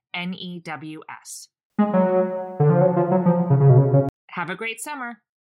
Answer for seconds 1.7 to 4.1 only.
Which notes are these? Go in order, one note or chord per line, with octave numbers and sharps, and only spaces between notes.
G#3
F#3
D3
F3
F#3
F3
F#3
F3
C#3
C#3
B2
C#3
C#3